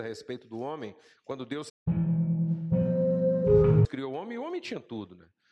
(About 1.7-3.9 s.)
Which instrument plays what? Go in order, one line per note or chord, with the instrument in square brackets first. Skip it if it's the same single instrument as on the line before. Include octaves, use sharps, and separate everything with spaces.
[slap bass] E3 F3 G#3
[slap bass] F3 G3 B3 [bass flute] C5
[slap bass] D#1 G#1 G2 [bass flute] G#4
[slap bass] A2 [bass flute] D#3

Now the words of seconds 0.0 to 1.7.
a respeito do homem, quando Deus